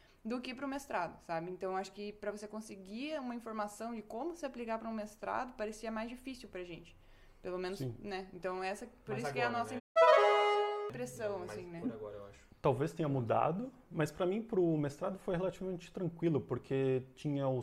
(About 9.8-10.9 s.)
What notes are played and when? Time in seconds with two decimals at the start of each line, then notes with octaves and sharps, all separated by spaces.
9.97 E5
10.02 B4
10.07 D#5
10.12 C#5
10.18 G#4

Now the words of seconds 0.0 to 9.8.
do que para o mestrado, sabe? Então, acho que para você conseguir uma informação de como se aplicar para um mestrado, parecia mais difícil pra gente. Pelo menos, Sim. né? Então, essa, por Mas isso que é a agora, nossa né?